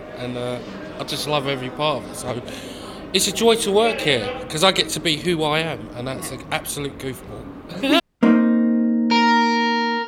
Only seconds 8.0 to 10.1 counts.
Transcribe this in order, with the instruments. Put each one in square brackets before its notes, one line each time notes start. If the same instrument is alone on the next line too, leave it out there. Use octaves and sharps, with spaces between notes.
[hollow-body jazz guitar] A#3 C4 D#4
[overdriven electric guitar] A#4